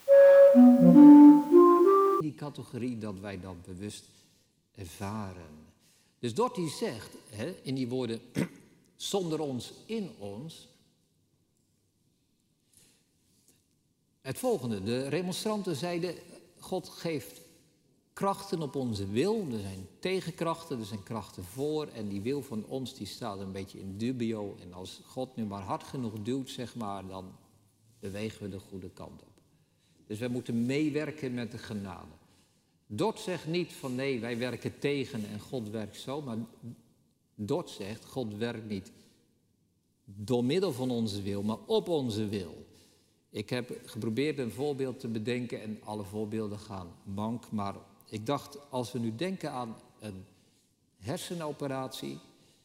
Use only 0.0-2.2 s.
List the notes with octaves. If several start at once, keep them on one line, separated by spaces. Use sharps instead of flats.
C#5
B3
F3
D4
F4
G4